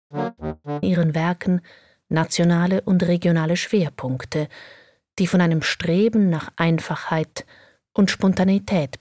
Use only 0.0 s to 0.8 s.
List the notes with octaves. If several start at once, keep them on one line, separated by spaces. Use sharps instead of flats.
D3 F#3 A#3
D#2
D3